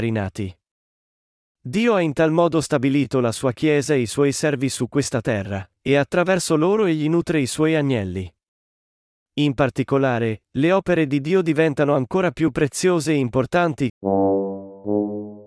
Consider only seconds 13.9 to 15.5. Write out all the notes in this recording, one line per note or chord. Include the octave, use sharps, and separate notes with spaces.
G2
G#2